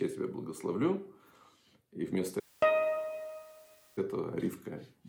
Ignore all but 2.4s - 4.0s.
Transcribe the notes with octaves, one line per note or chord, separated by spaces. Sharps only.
D#5